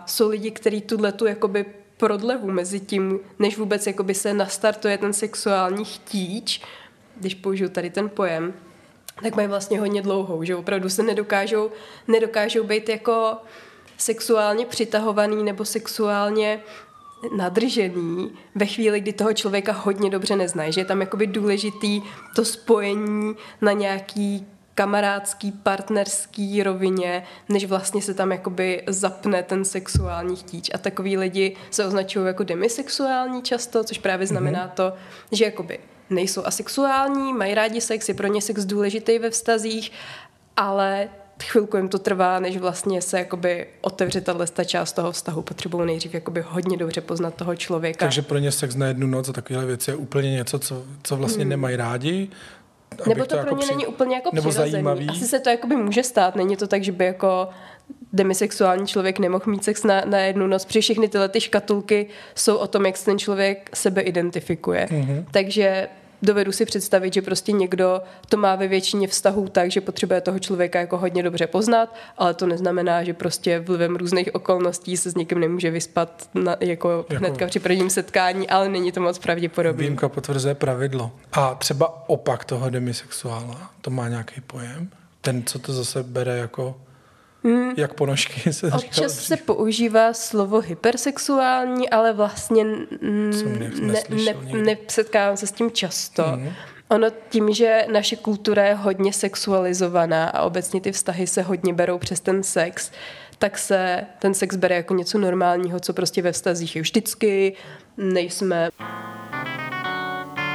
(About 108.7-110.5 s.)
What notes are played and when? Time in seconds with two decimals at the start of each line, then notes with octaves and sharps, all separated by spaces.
108.80 A2 F3 G#3 B3 C4
109.32 D2 C3 D#3 D4
109.46 E4
109.59 D#4
109.72 F#4
109.84 F#2 D3 F#3 F#4
110.37 D3 F#3 F4